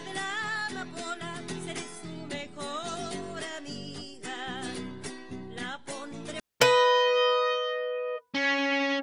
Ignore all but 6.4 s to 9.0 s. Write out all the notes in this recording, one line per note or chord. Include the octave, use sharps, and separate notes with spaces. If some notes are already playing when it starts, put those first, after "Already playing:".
B4 D#5
C#4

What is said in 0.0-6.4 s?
de la amapola seré su mejor amiga. La pondré